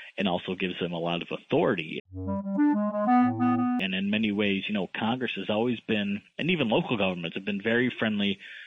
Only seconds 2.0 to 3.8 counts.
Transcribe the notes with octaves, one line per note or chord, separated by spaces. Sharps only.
F#2
G3
G3
D4
G#3
G#3
B3
A2
B3
B3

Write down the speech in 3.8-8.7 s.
And in many ways, you know, Congress has always been, and even local governments have been very friendly